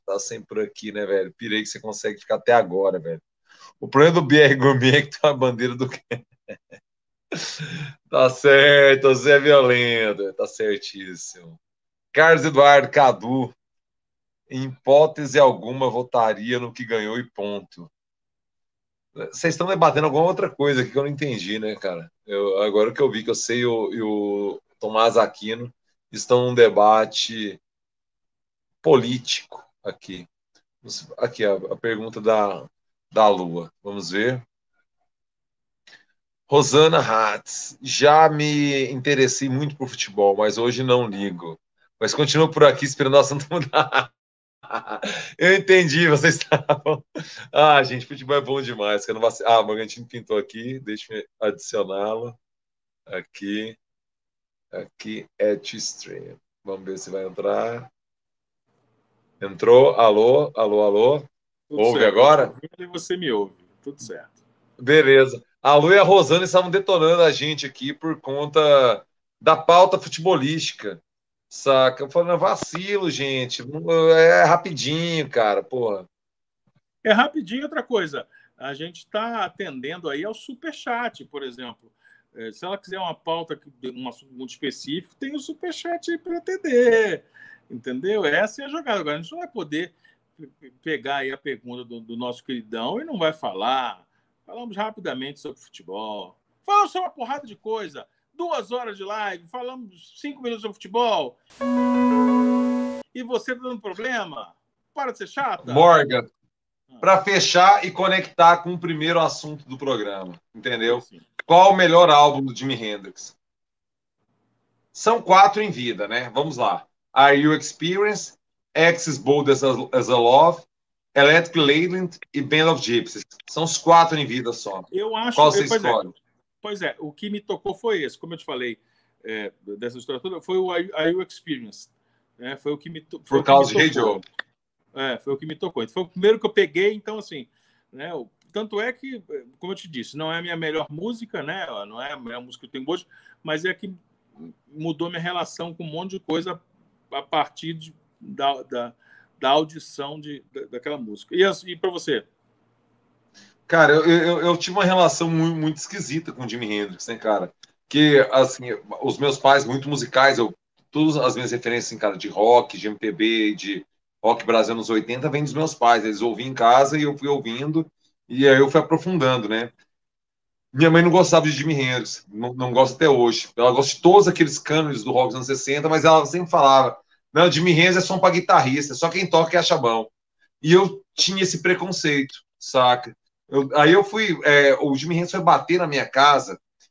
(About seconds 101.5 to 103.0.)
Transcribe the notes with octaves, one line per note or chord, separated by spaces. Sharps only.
B3 C#5
B4
B4
A4
C#5